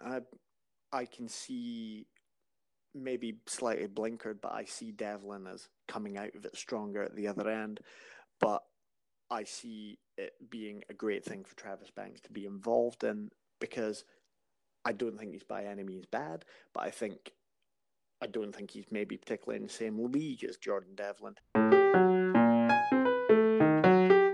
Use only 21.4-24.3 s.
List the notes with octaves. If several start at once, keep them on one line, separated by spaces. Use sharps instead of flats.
A2
G4
F#3
A#2
G#5
C4
B4
A3
D#3
F#3
G4